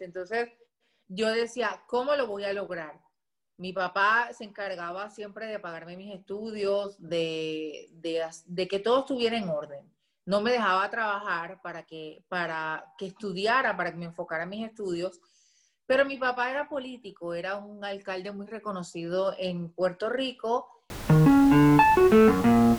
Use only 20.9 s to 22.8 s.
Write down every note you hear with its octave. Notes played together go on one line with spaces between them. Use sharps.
D#3
C#4
D3
A5
F#4
A3
F#2
A#2